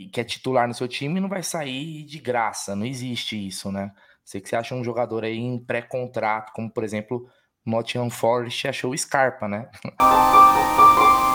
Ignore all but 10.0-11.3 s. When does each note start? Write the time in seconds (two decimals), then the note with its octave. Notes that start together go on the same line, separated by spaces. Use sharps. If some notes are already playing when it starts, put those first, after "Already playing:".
Already playing: C4 D#4 D6
10.11 A5
10.33 D6
10.55 A#5
10.78 D6
10.97 C6 D6